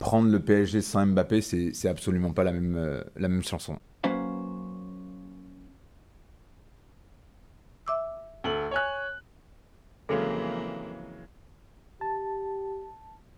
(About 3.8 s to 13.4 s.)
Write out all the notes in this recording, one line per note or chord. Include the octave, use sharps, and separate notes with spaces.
F#3 A#3 C#4 B4 C5 F5
E5 D6 E6
D2 A4 F#7
C#5 G#5 F#6
F2 C#3 E3 F#3 G#3 A#3 A4
G4 A5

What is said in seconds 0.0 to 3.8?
prendre le PSG sans Mbappé, c'est absolument pas la même, la même chanson.